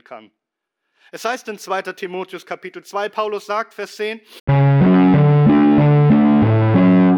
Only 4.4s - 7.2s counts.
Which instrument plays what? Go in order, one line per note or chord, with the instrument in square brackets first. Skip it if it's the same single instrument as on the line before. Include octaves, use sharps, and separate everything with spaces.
[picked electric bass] C#3
F#3 C#4
D3
A3 D4
D3
A3 D4
A2
F#3 C#4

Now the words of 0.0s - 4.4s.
kann. Es heißt in 2. Timotheus Kapitel 2, Paulus sagt, Vers 10,